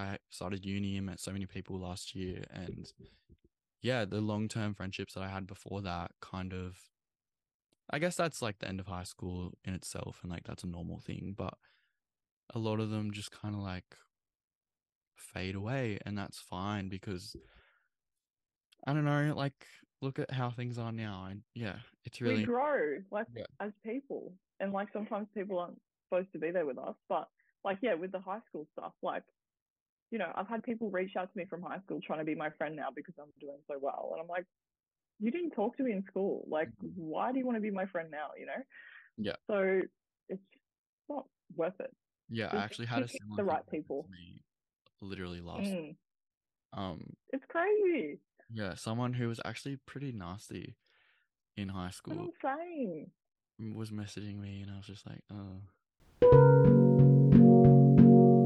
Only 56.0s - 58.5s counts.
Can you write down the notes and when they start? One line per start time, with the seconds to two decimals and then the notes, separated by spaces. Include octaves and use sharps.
56.22 B4
56.32 C#3 A#4
56.65 F#3 A#3
56.99 C#3
57.32 F#3 A#3
57.64 C#3
57.98 F#3 A#3